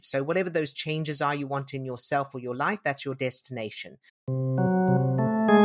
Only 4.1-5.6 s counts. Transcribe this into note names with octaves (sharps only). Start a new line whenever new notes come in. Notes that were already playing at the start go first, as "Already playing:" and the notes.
C3
F#3
C3
A3
G#3 G#4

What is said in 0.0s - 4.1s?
So whatever those changes are you want in yourself or your life that's your destination